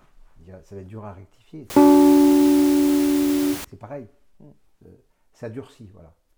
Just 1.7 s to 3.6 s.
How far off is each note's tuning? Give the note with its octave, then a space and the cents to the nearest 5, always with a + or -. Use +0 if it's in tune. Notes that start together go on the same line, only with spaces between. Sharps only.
D4 -30 F#4 +0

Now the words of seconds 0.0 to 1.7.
euh, ça va être dur à rectifier.